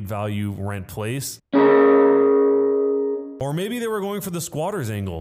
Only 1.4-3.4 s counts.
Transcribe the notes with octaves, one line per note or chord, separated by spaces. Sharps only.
C#4 G#4 A#4 D#5